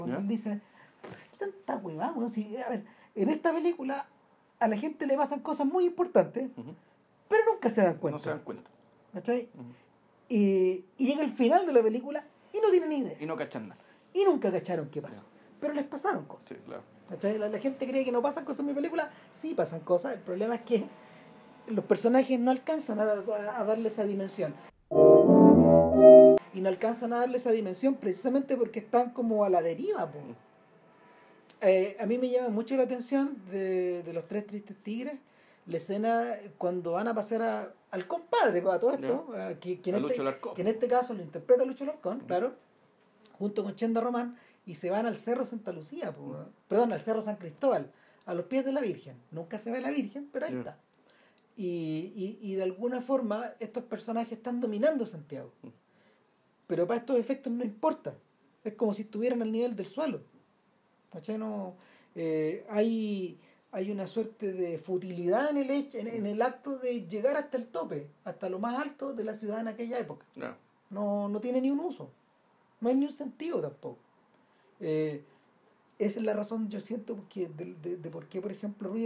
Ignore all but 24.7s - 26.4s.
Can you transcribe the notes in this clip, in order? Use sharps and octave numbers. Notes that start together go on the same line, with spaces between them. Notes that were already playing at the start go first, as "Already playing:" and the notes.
E2 D3 F4 G4 A#4 D#5
C3 F3 F#3 A3 D4
E2
E2 C4 G4 D#5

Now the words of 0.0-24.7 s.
cuando Ya. él dice, "Pero ¿qué tanta huevada? Si, a ver, en esta película a la gente le pasan cosas muy importantes, pero nunca se dan cuenta. No se dan cuenta. ¿cachai? Y, y llega el final de la película y no tienen ni idea. Y no cachan nada. Y nunca cacharon qué pasó. Pero les pasaron cosas. Sí, claro. ¿Cachai? La, la gente cree que no pasan cosas en mi película. Sí pasan cosas. El problema es que los personajes no alcanzan a, a- a darle esa dimensión.